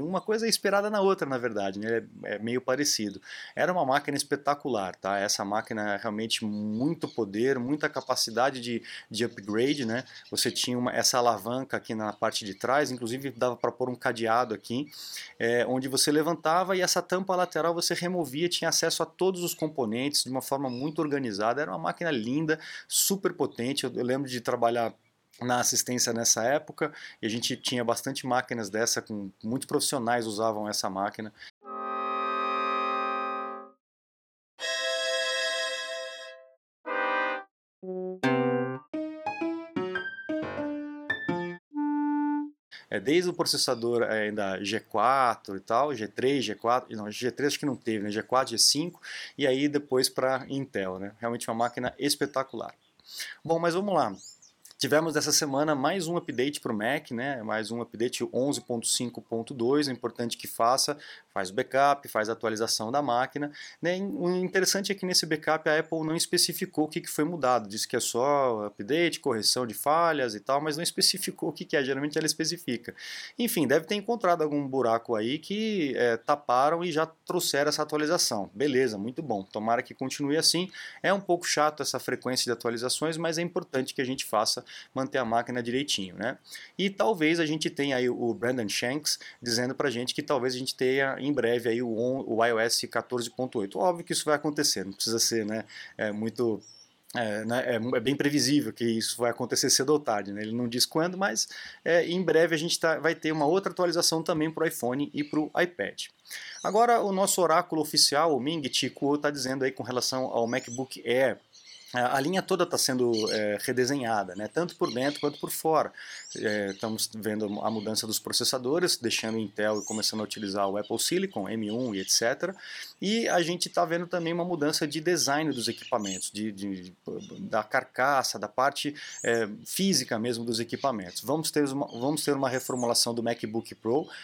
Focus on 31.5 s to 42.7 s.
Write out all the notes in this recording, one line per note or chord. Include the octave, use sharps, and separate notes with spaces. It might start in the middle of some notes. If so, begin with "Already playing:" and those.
A3 C4 G4 C#5 D#6
C5 E5 G#6 A#6
B3 D4 D#4 G4 B4 C5
F#3
C3 B3
D#4
G#5
E4
F#3
G6
D#4
F#1
D4
A6
F3
D4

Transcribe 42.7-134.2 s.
É, desde o processador é, ainda G4 e tal G3 G4 não G3 acho que não teve né? G4 G5 e aí depois para Intel né? Realmente uma máquina espetacular. Bom mas vamos lá Tivemos essa semana mais um update para o Mac, né? mais um update 11.5.2, é importante que faça, faz o backup, faz a atualização da máquina. Né? O interessante é que nesse backup a Apple não especificou o que, foi mudado, disse que é só update, correção de falhas e tal, mas não especificou o que, que é, geralmente ela especifica. Enfim, deve ter encontrado algum buraco aí que é, taparam e já trouxeram essa atualização. Beleza, muito bom, tomara que continue assim. É um pouco chato essa frequência de atualizações, mas é importante que a gente faça manter a máquina direitinho, né? E talvez a gente tenha aí o Brandon Shanks dizendo pra gente que talvez a gente tenha em breve aí o, o iOS 14.8. Óbvio que isso vai acontecer, não precisa ser, né, é muito é, né, é, é, bem previsível que isso vai acontecer cedo ou tarde. Né? Ele não diz quando, mas é, em breve a gente tá, vai ter uma outra atualização também para o iPhone e para o iPad. Agora, o nosso oráculo oficial, o Ming Chi Kuo, está dizendo aí com relação ao MacBook Air a linha toda está sendo é, redesenhada, né, tanto por dentro quanto por fora. É, estamos vendo a mudança dos processadores, deixando o Intel e começando a utilizar o Apple Silicon, M1 e etc. E a gente está vendo também uma mudança de design dos equipamentos, de, de da carcaça, da parte é, física mesmo dos equipamentos. Vamos ter, uma, vamos ter uma reformulação do MacBook Pro